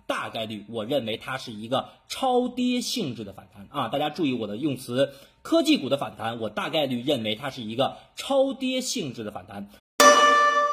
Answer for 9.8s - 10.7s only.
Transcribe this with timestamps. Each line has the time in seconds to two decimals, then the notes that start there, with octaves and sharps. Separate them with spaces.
10.00 D5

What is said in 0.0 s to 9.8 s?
大概率，我认为它是一个超跌性质的反弹啊！大家注意我的用词，科技股的反弹，我大概率认为它是一个超跌性质的反弹。